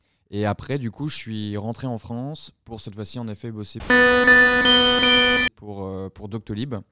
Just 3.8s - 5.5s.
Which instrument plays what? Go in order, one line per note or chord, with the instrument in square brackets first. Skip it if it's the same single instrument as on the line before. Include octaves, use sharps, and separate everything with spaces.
[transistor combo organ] B3 [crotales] A6
[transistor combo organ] B3 [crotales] A6
[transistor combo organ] B3 [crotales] G7
[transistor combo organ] B3 [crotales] D7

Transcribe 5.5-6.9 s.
pour, euh, pour Doctolib